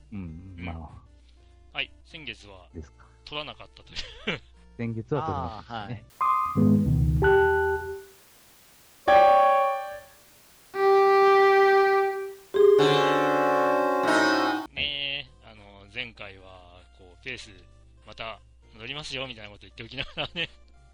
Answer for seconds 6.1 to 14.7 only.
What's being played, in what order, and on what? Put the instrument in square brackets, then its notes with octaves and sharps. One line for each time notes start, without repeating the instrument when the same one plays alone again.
[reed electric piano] C6 D6 D#6
G#2 D#3 G#3 B3
C#2 B2 D#3
E2 G4 A5 F#6
[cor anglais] C#5 [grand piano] D5 G5 G#6
[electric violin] G4
[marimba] G4 G#4 [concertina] C6
[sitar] D3 [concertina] C#4 F#4 C5
[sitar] A2 D#4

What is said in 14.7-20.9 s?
ねえ、あの、前回は、こう、ペース、また戻りますよ、みたいなこと言っておきながらね。